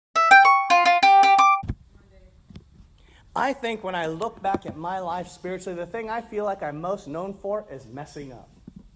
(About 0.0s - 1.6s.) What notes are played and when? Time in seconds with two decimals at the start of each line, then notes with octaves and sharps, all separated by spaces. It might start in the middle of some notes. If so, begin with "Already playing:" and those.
0.16 E5
0.31 G5
0.45 C#6
0.70 F4
0.85 F4
1.03 G4
1.23 G4
1.39 D6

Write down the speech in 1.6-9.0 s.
I think when I look back at my life spiritually, the thing I feel like I'm most known for is messing up.